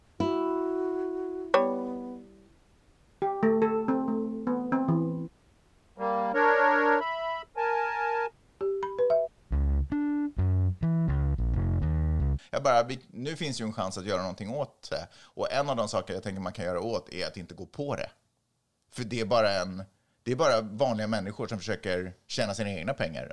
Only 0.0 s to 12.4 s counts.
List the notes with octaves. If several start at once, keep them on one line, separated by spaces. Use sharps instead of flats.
E4 F#4
G3 B3 C#5
G4
A3
A4
C4
A3
B3
C4
E3
G3 A#3
D4 A#4 C#5
E5 B5
A#4 G#5 A5
G4
B5
B4
E5
C#2
D4
F#2
E3
C#2
A#1
F1
D#2
C#2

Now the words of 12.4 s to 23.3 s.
Jag bara, vi, nu finns ju en chans att göra någonting åt det. Och en av de saker jag tänker man kan göra åt är att inte gå på det. För det är bara en... Det är bara vanliga människor som försöker tjäna sina egna pengar.